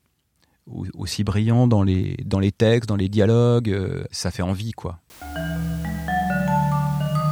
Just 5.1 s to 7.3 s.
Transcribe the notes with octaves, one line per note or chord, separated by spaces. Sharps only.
D2
E3
B2
G#3
F#3
D3
A5
D6
D#3
D#6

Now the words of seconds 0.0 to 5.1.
au- aussi brillant dans les, dans les textes, dans les dialogues, ça fait envie, quoi.